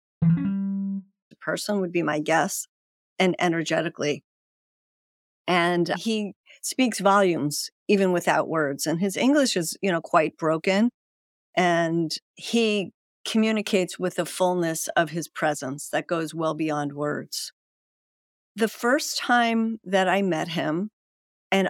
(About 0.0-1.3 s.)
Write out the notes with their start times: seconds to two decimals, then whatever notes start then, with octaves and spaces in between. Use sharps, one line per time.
0.22 E3
0.29 F3
0.37 C#4
0.45 G3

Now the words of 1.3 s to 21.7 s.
a person would be my guess and energetically. And mm. he speaks volumes even without words. And his English is, you know, quite broken. And he communicates with the fullness of his presence that goes well beyond words. The first time that I met him and